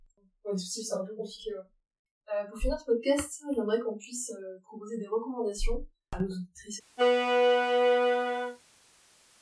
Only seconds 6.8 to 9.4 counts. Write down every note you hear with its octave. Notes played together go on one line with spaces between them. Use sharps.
B3 B4